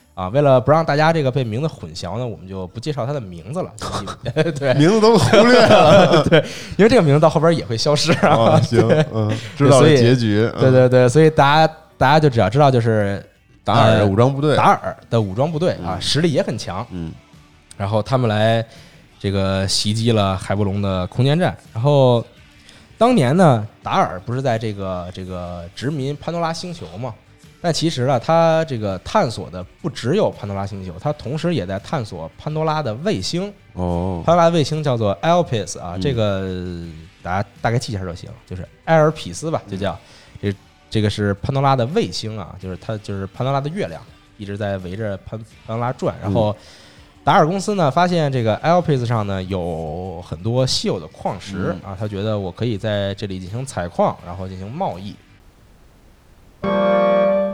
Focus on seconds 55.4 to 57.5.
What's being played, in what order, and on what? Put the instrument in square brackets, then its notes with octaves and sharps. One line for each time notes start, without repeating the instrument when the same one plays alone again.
[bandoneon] F3 A#3 C#6 [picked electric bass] G3 [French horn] D5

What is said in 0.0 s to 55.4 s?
啊。为了不让大家这个被名字混淆呢，我们就不介绍他的名字了。对，名字都忽略了。对因为这个名字到后边也会消失啊。啊，行，嗯，知道了所以结局。嗯对，对对，所以大家大家就只要知道就是达尔的呃武装部队达，尔的武装部队啊，嗯实力也很强。嗯然后他们来这个袭击了海波龙的空间站。然后当年呢，达尔不是在这个这个殖民潘多拉星球嘛？但其实呢，他这个探索的不只有潘多拉星球，他同时也在探索潘多拉的卫星。哦，潘多拉的卫星叫做 Elpis 啊，嗯这个 大家大概记一下就行，就是埃尔匹斯吧，就叫这这个是潘多拉的卫星啊，就是它就是潘多拉的月亮，一直在围着潘潘多拉转。然后 达尔公司呢发现这个 Elpis 上呢有很多稀有的矿石啊，他觉得我可以在这里进行采矿，然后进行贸易